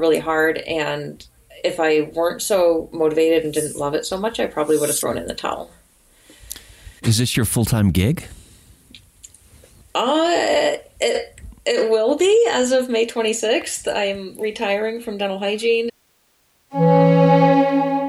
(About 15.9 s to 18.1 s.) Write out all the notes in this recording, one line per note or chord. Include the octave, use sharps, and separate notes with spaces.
E3 C#4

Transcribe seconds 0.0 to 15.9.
really hard, and if I weren't so motivated and didn't love it so much, I probably would have thrown in the towel. Is this your full time gig? Uh, it it will be as of May 26th. I'm retiring from dental hygiene